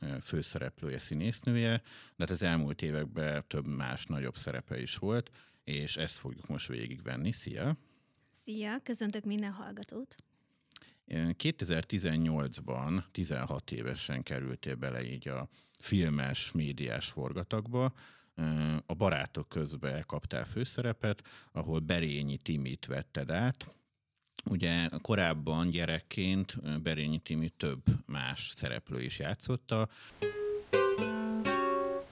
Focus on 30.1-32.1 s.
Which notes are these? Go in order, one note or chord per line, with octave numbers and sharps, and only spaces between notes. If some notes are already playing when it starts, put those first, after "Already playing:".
G#4
G4 B4 C5
A3 B4
C#4 F#4 G4